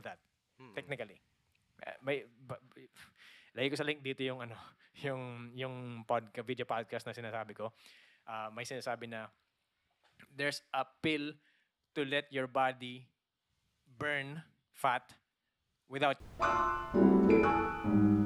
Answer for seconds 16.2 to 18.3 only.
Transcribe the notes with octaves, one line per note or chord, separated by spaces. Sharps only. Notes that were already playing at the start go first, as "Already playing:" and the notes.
E5 A5 C6 D6 E6 F#6
F#3 G3 A3 C4 E4 F#4
E2 E4 A4 D7
G#5 A5 C#6 D#6 E6 F#6
G#2 G3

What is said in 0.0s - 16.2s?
that, Mm. technically. Uh, may, ba, ba- lagay ko sa link dito yung ano, yung yung podcast, video podcast na sinasabi ko. Ah, may sinasabi na there's a pill to let your body burn fat without